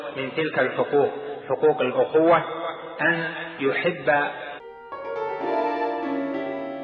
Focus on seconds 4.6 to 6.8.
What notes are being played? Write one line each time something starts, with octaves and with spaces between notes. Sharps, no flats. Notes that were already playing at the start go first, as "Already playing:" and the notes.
Already playing: G4 A#4
C#5
A#4
A4
G4
D4 E4 F4 A#4 D5 A5
C#4 E4
E4 G4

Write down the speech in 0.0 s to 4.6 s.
من تلك الحقوق حقوق الأخوة أن يحب